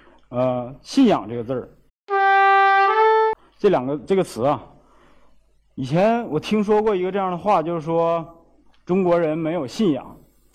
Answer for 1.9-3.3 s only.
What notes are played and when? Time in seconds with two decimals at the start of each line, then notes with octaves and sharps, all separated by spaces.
2.11 G4
2.88 A4